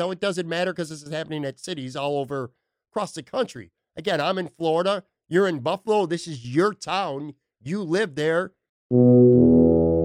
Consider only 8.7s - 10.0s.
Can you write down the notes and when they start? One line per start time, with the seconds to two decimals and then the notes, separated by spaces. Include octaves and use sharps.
8.92 B2
9.35 E2